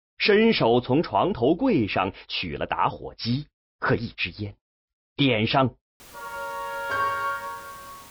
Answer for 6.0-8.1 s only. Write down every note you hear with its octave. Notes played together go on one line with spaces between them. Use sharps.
A#4 C#5
A#5 C#6 G6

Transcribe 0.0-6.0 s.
伸手从床头柜上取了打火机和一支烟，点上，